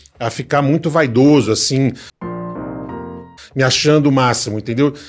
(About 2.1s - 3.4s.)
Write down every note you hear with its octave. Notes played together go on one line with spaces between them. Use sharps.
A#1 A#2 F3 C6
C2 A#2 F3 C4 D#4
F2 C3 F3 A#3 A#5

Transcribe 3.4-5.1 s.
me achando o máximo, entendeu?